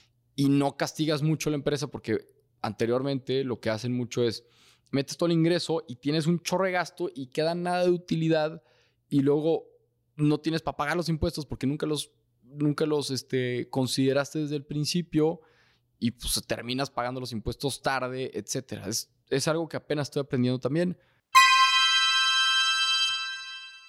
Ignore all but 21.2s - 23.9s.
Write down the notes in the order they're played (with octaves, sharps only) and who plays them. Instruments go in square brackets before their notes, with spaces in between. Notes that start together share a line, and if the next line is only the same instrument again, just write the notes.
[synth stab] C6 B6 D#7 [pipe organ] E6 G6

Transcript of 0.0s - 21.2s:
Y no castigas mucho a la empresa porque anteriormente lo que hacen mucho es, metes todo el ingreso y tienes un chorre gasto y queda nada de utilidad y luego no tienes para pagar los impuestos porque nunca los, nunca los este, consideraste desde el principio y pues terminas pagando los impuestos tarde, etcétera. Es, es algo que apenas estoy aprendiendo también,